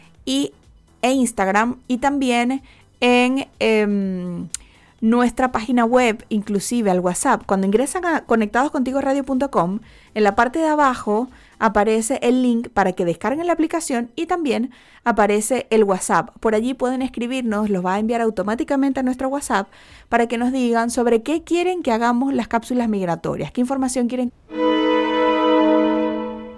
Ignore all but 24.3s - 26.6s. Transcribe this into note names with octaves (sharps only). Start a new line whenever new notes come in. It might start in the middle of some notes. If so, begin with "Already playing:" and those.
A3 D#4 A4 B4